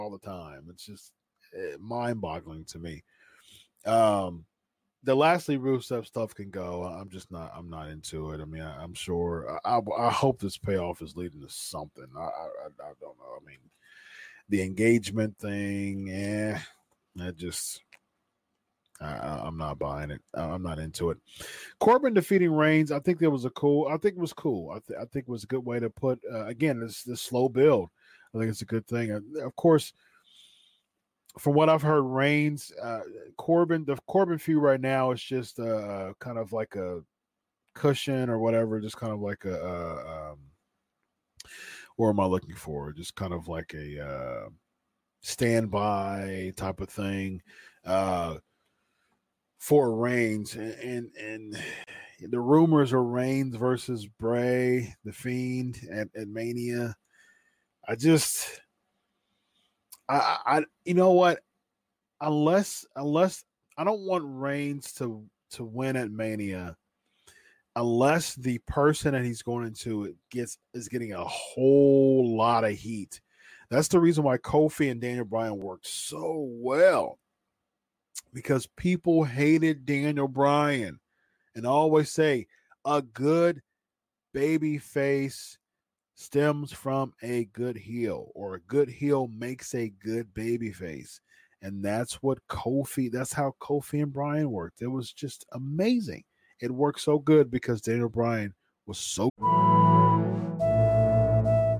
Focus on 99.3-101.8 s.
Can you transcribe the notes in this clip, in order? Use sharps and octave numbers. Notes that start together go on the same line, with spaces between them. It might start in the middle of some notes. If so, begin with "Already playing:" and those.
A2 E3 F#3 B5
A#1 A2 E5
E5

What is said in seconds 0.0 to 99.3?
all the time. It's just eh, mind boggling to me. Um, the Lashley Rusev stuff can go. I'm just not. I'm not into it. I mean, I, am sure. I, I, hope this payoff is leading to something. I, I, I don't know. I mean, the engagement thing. Eh, I just. I, am not buying it. I'm not into it. Corbin defeating Reigns. I think that was a cool. I think it was cool. I, th- I think it was a good way to put. Uh, again, this this slow build. I think it's a good thing. Of course, from what I've heard, Reigns, uh, Corbin, the Corbin feud right now is just uh, kind of like a cushion or whatever, just kind of like a. Uh, um, what am I looking for? Just kind of like a uh, standby type of thing uh, for Reigns, and, and, and the rumors are Reigns versus Bray, the Fiend at, at Mania. I just, I, I, you know what? Unless, unless I don't want Reigns to to win at Mania, unless the person that he's going into it gets is getting a whole lot of heat. That's the reason why Kofi and Daniel Bryan worked so well because people hated Daniel Bryan. And always say a good baby face stems from a good heel, or a good heel makes a good baby face. And that's what Kofi, that's how Kofi and Bryan worked. It was just amazing. It worked so good because Daniel Bryan was so